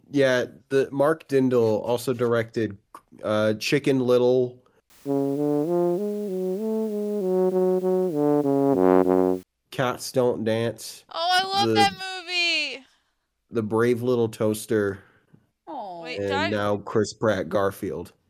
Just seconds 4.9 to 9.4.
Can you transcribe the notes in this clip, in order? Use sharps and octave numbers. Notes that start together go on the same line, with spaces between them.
C#3
D3
F3
G#3
F#3
A3
G#3
F#3
F#3
F#3
D3
C#3
F#2
F#2